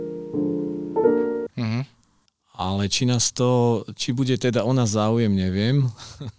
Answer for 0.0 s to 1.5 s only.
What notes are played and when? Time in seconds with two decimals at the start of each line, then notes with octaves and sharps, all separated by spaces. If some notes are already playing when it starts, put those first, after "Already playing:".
Already playing: D3 F3 G#3 A#4
0.33 D3 F3 G#3
0.96 A4
1.04 A#3 D4 F#4 A#4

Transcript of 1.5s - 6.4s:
Mm-hmm. Ale či nás to, či bude teda o nás záujem, neviem.